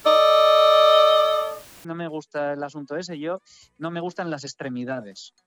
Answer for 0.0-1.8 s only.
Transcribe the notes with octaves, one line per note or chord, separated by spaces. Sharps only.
A4 D5 D#5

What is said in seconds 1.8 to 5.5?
no me gusta el asunto ese, yo no me gustan las extremidades.